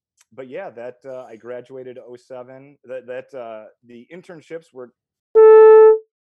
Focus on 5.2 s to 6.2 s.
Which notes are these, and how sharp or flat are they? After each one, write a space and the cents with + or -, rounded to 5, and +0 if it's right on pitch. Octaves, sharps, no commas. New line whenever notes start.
A4 -10